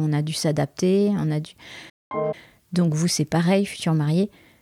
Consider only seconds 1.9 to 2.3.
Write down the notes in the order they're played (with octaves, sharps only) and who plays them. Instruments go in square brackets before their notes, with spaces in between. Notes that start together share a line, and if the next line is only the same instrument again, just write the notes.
[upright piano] D#3 A3 D#4 C6